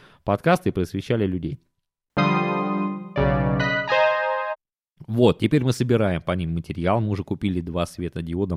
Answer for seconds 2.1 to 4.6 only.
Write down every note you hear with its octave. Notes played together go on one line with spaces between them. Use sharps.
D3 F3 G3 C6 D#6
B1 C#3 D5
D#5 B5 F#6 B6
C5 D#5 G#5 A#5